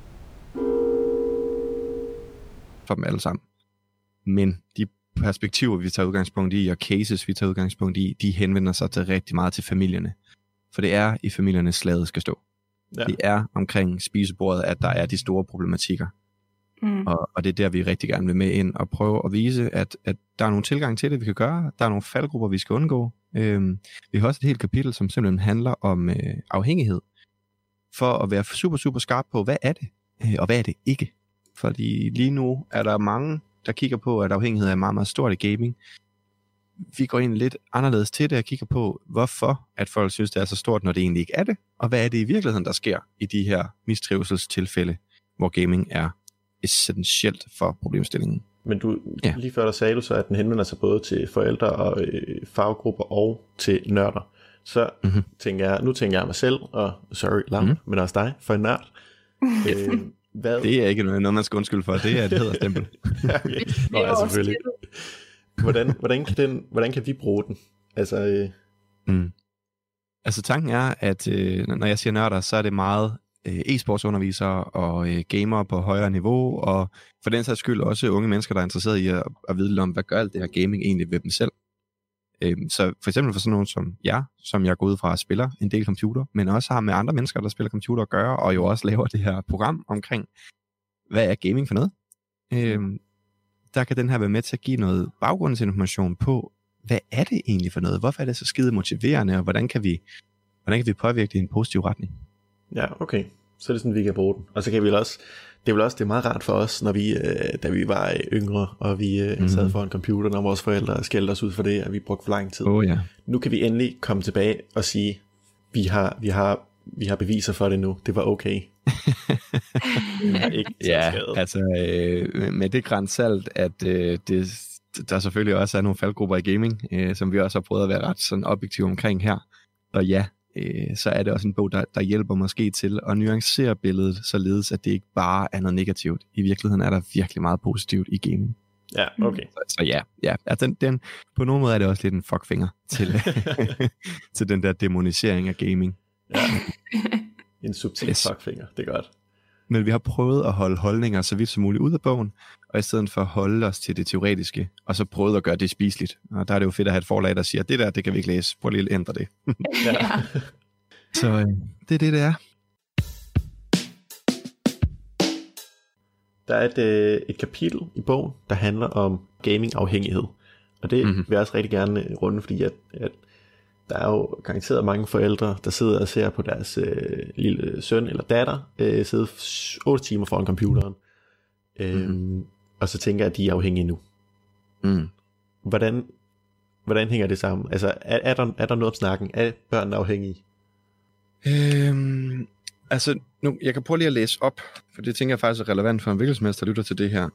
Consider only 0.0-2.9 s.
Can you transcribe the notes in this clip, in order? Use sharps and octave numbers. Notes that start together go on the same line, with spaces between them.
C4 C#4 F4 G#4 A#4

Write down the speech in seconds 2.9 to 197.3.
for dem alle sammen. Men de perspektiver, vi tager udgangspunkt i, og cases, vi tager udgangspunkt i, de henvender sig til rigtig meget til familierne. For det er i familierne, slaget skal stå. Ja. Det er omkring spisebordet, at der er de store problematikker. Mm. Og, og det er der, vi rigtig gerne vil med ind og prøve at vise, at, at der er nogle tilgang til det, vi kan gøre. Der er nogle faldgrupper, vi skal undgå. Øhm, vi har også et helt kapitel, som simpelthen handler om øh, afhængighed. For at være super, super skarp på, hvad er det, øh, og hvad er det ikke. Fordi lige nu er der mange, der kigger på, at afhængighed er meget, meget stort i gaming. Vi går ind lidt anderledes til det og kigger på, hvorfor at folk synes, det er så stort, når det egentlig ikke er det. Og hvad er det i virkeligheden, der sker i de her mistrivselstilfælde, hvor gaming er essentielt for problemstillingen. Men du, ja. Lige før der sagde du så, at den henvender sig både til forældre og øh, faggrupper og til nørder. Så Mhm. mm-hmm. tænker jeg, nu tænker jeg mig selv, og sorry, Lam, mm-hmm. men også dig, for en nørd. øh, hvad? Det er ikke noget, noget, man skal undskylde for. Det er et hederstempel. okay. Nå, ja, selvfølgelig. Hvordan, hvordan, kan den, hvordan kan vi bruge den? Altså, øh, Mm. Altså tanken er, at øh, når jeg siger nørder, så er det meget øh, e-sportsundervisere og øh, gamere på højere niveau, og for den sags skyld også unge mennesker, der er interesseret i at, at vide lidt om, hvad gør alt det her gaming egentlig ved dem selv. Øh, så for eksempel for sådan nogen som jeg, som jeg går ud fra at spiller en del computer, men også har med andre mennesker, der spiller computer at gøre, og jo også laver det her program omkring, hvad er gaming for noget? Øh, der kan den her være med til at give noget baggrundsinformation på, hvad er det egentlig for noget? Hvorfor er det så skide motiverende, og hvordan kan vi, hvordan kan vi påvirke det i en positiv retning? ja, okay. så er det sådan, vi kan bruge den. Og så kan vi også, det er vel også det er meget rart for os, når vi, øh, da vi var yngre, og vi mm. sad foran computeren, og vores forældre skældte os ud for det, at vi brugte for lang tid. Oh, ja. Nu kan vi endelig komme tilbage og sige, vi har, vi har, vi har beviser for det nu. Det var okay. ikke Ja, altså øh, med det grænsalt, at øh, det, der selvfølgelig også er nogle faldgrupper i gaming, øh, som vi også har prøvet at være ret sådan objektive omkring her. Og ja, øh, så er det også en bog, der, der hjælper måske til at nuancere billedet, således at det ikke bare er noget negativt. I virkeligheden er der virkelig meget positivt i gaming. Ja, okay. Så, så ja, ja altså den, den, på nogen måde er det også lidt en fuckfinger til, til den der demonisering af gaming. Ja. En subtil yes. fuckfinger, det er godt. Men vi har prøvet at holde holdninger så vidt som muligt ud af bogen, og i stedet for at holde os til det teoretiske, og så prøvet at gøre det spiseligt. Og der er det jo fedt at have et forlag, der siger, det der, det kan vi ikke læse. Prøv lige at ændre det. Ja. Så øh, det er det, det er. Der er et, øh, et kapitel i bogen, der handler om gaming-afhængighed. Og det Mhm. mm-hmm. vil jeg også rigtig gerne runde, fordi at, at der er jo garanteret mange forældre, der sidder og ser på deres øh, lille søn eller datter øh, sidde 8 timer foran computeren. Øhm, mm-hmm. Og så tænker jeg, at de er afhængige nu. Mm. Hvordan, hvordan hænger det sammen? Altså, er, er, der, er der noget om snakken? Er børnene afhængige? Øhm, altså, nu, jeg kan prøve lige at læse op, for det tænker jeg faktisk er relevant for en hvilkelsmester, der lytter til det her.